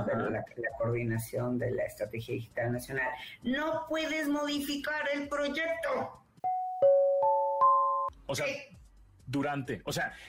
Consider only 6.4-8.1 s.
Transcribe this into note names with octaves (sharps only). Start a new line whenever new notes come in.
F#5
C#5
A5
C6